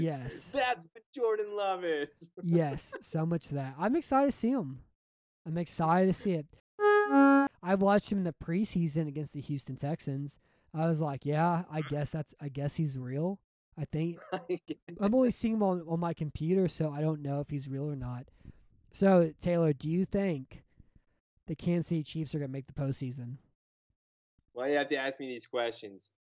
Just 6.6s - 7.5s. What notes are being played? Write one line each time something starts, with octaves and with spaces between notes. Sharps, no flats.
G#4
C#4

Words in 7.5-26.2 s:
I watched him in the preseason against the Houston Texans. I was like, yeah, I guess that's I guess he's real. I think I'm only seeing him on, on my computer, so I don't know if he's real or not. So, Taylor, do you think the Kansas City Chiefs are going to make the postseason? Why you have to ask me these questions?